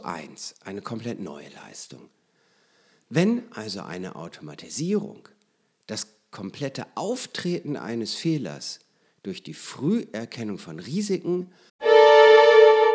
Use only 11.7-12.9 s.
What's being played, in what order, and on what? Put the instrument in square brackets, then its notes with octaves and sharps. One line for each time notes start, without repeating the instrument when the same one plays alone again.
[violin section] A4 A#4 D5